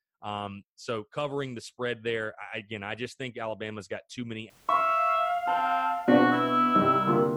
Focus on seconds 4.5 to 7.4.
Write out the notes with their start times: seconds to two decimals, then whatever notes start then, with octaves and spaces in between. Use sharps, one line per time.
4.69 E5 F5 C#6
5.47 C4 A5
6.08 B2 C4 D4 F#4
6.32 E4 E6
6.75 C2 C3 D#4
7.07 D3 A#3 F4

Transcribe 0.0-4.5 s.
Um, so covering the spread there, I, again, I just think Alabama's got too many